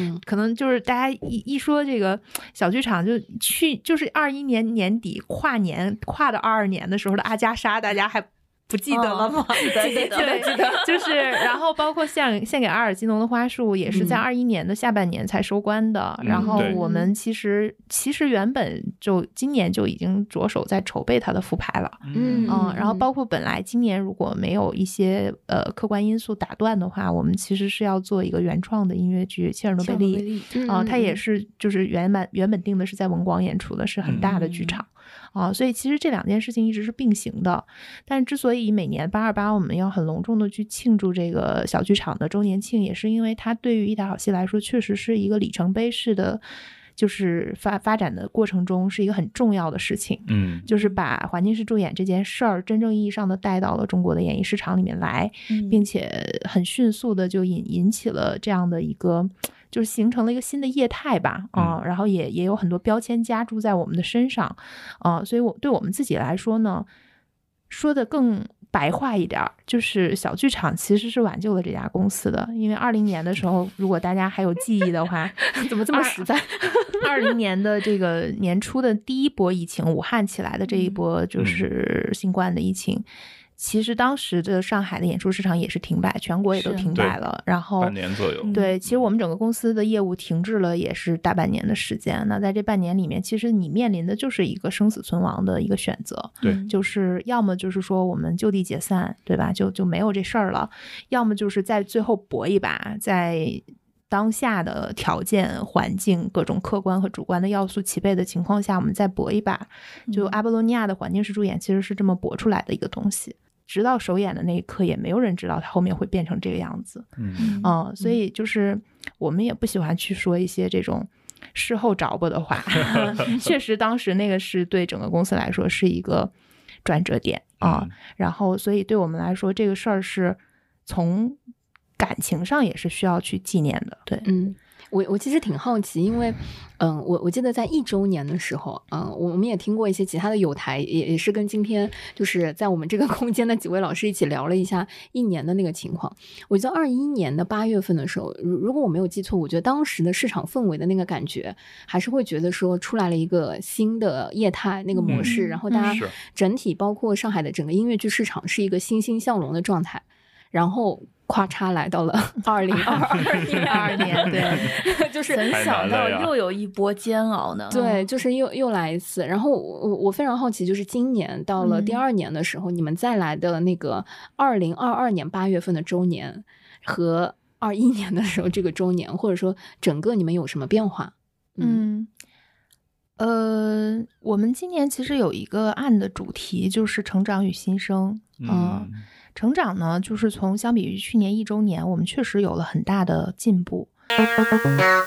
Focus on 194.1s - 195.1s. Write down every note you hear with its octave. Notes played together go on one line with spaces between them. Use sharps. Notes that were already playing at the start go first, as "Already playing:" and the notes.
Already playing: A#3
A3
A3
A3
C#3
F#3